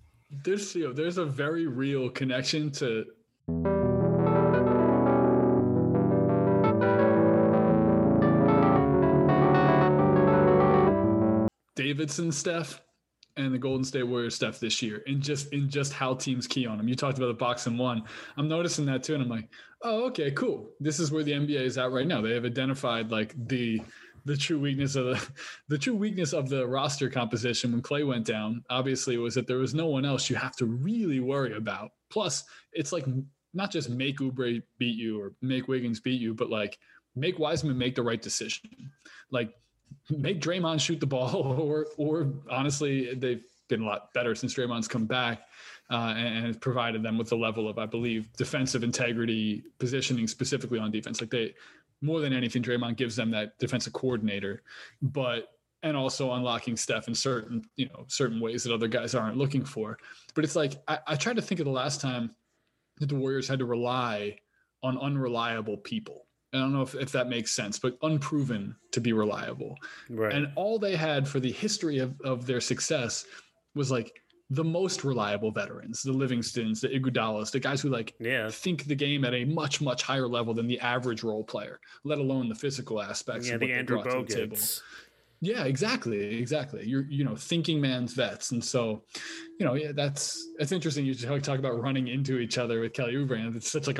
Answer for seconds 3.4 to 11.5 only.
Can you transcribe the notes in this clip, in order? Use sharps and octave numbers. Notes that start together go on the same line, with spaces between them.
E2
G3
B2
E2
E2
A4
G3
B2 B4
A4
B2
E4
C#4 F#4
C#4 G4
B2
B2
G2
E3
G2
G3
G2
G3
A2 A4
G3 B4
A2 C#5
E3
A2
A2
E2
G3
C#3
E2 D5
C#3
A4
C#3
G4
D2 F#4
F#3
E4
D2
D2 F#4
G4
F#3
F#4
D2 E4
F#3 F#4
G2 G4
G2 C#5
A4
F#3 B4
F#4
G2
G4
G2 F#4
G3 E4
A2
A2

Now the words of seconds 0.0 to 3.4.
There's you know, there's a very real connection to